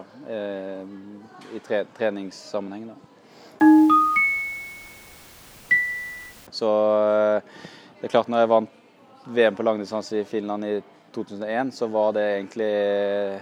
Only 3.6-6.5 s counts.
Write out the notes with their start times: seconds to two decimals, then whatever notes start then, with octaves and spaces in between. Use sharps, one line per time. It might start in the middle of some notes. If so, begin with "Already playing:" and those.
3.61 D#4
3.90 D#6
4.16 C#7
5.71 B6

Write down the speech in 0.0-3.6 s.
da, eh, I tre, treningssammenheng. da.